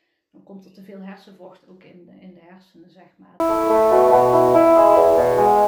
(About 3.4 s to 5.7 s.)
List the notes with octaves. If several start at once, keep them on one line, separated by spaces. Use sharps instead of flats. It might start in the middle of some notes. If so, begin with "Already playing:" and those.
Already playing: E4
A3
A3
B2
B2
E4
E4
G#3
E2
B2
G#3